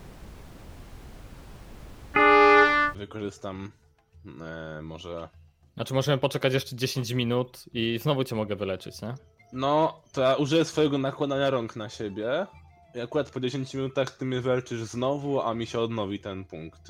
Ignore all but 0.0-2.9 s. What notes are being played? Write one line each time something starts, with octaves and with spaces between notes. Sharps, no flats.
D4 G#4